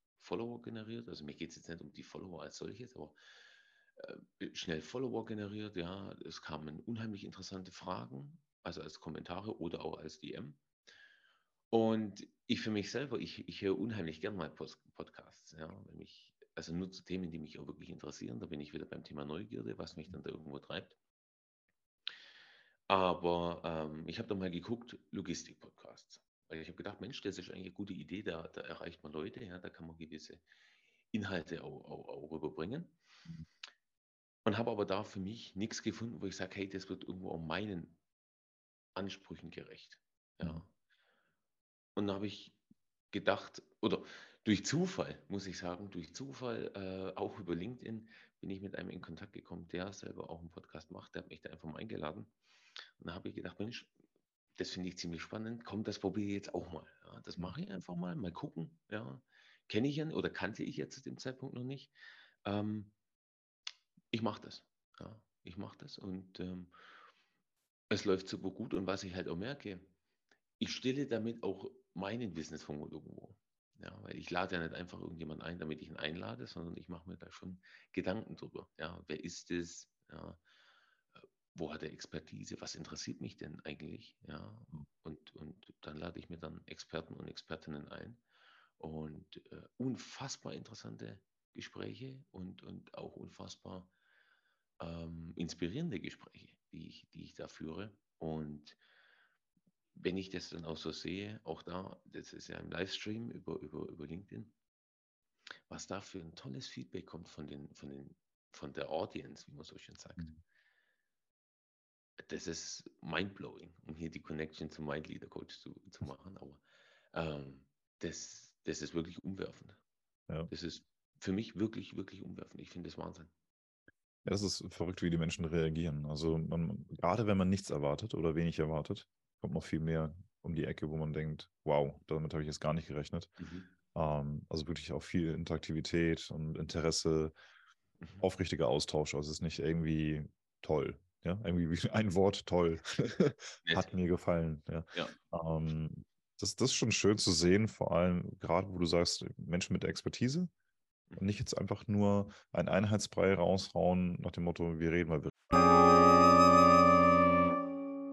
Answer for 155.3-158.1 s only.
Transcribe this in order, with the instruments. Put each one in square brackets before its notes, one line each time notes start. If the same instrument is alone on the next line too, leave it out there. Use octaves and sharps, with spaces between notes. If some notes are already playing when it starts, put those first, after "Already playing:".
[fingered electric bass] F2 [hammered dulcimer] C#4 G#4 G5 [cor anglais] D5 [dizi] D#6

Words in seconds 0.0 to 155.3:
Follower generiert. Also mir geht es jetzt nicht um die Follower als solches, aber äh, schnell Follower generiert. Ja, es kamen unheimlich interessante Fragen, also als Kommentare oder auch als DM. Und ich für mich selber, ich, ich höre unheimlich gern mal Podcasts. Ja, mich, also nur zu Themen, die mich auch wirklich interessieren. Da bin ich wieder beim Thema Neugierde, was mich dann da irgendwo treibt. Aber ähm, ich habe dann mal geguckt, Logistik-Podcasts. Weil ich habe gedacht, Mensch, das ist eigentlich eine gute Idee, da, da erreicht man Leute, ja, da kann man gewisse Inhalte auch, auch, auch rüberbringen. Und habe aber da für mich nichts gefunden, wo ich sage, hey, das wird irgendwo auch meinen Ansprüchen gerecht. Ja. Mhm. Und dann habe ich gedacht, oder durch Zufall, muss ich sagen, durch Zufall, äh, auch über LinkedIn, bin ich mit einem in Kontakt gekommen, der selber auch einen Podcast macht. Der hat mich da einfach mal eingeladen. Und da habe ich gedacht, Mensch, das finde ich ziemlich spannend. Komm, das probiere ich jetzt auch mal. Ja, das mache ich einfach mal, mal gucken. Ja. Kenne ich ja oder kannte ich jetzt zu dem Zeitpunkt noch nicht. Ähm, ich mache das. Ja, ich mache das und ähm, es läuft super gut. Und was ich halt auch merke, ich stelle damit auch meinen Wissensfonds irgendwo. Ja, weil ich lade ja nicht einfach irgendjemand ein, damit ich ihn einlade, sondern ich mache mir da schon Gedanken drüber. Ja, wer ist es? Ja, wo hat er Expertise, was interessiert mich denn eigentlich? Ja, und, und dann lade ich mir dann Experten und Expertinnen ein und äh, unfassbar interessante Gespräche und, und auch unfassbar ähm, inspirierende Gespräche, die ich, die ich da führe. Und wenn ich das dann auch so sehe, auch da, das ist ja im Livestream über, über, über LinkedIn, was da für ein tolles Feedback kommt von, den, von, den, von der Audience, wie man so schön sagt. Mhm das ist mindblowing, um hier die Connection zum Mind Leader Coach zu, zu machen. Aber ähm, das, das ist wirklich umwerfend. Ja. Das ist für mich wirklich, wirklich umwerfend. Ich finde das Wahnsinn. Ja, das ist verrückt, wie die Menschen reagieren. Also man, gerade wenn man nichts erwartet oder wenig erwartet, kommt noch viel mehr um die Ecke, wo man denkt, wow, damit habe ich jetzt gar nicht gerechnet. Mhm. Ähm, also wirklich auch viel Interaktivität und Interesse, mhm. aufrichtiger Austausch. Also es ist nicht irgendwie toll. Ja, irgendwie ein Wort toll. Hat mir gefallen. Ja. ja. Ähm, das, das ist schon schön zu sehen, vor allem gerade, wo du sagst, Menschen mit Expertise und nicht jetzt einfach nur ein Einheitsbrei raushauen nach dem Motto, wir reden, weil wir